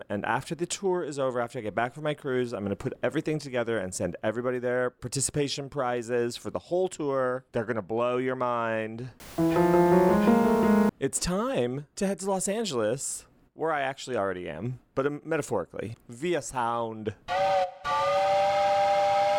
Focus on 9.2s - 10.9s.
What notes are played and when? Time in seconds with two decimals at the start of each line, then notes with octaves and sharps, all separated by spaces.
9.38 E3
9.56 F3
9.74 F3
9.92 F#3
10.09 G#3
10.27 A#3
10.45 A3
10.63 G#3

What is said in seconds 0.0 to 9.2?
And after the tour is over, after I get back from my cruise, I'm going to put everything together and send everybody their participation prizes for the whole tour. They're going to blow your mind.